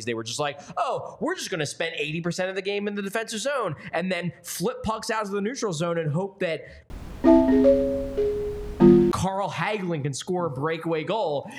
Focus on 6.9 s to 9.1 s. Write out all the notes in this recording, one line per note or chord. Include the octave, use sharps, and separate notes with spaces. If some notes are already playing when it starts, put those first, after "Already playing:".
C4 E4 E5 A5
C4 G#4
C#5
G#4
D#3 G3 B3 F4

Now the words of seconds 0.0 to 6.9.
They were just like, oh, we're just going to spend 80% of the game in the defensive zone and then flip pucks out of the neutral zone and hope that